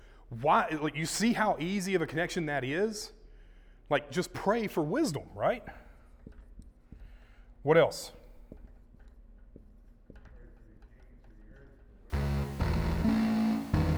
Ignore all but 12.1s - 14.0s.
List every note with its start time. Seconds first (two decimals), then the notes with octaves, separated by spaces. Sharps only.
12.13 C#2
12.60 D#1 A1
13.04 A3 C#4
13.74 G1 E2 G2 D#3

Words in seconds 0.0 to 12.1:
Why? Like, you see how easy of a connection that is? Like, just pray for wisdom, right? What else?